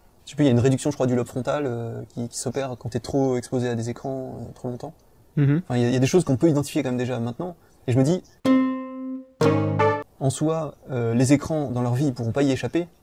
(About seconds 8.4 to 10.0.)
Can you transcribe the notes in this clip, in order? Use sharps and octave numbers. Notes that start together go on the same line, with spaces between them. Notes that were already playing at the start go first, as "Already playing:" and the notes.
C4
C#2 G#2 D#3 C#4
D4 A4 D5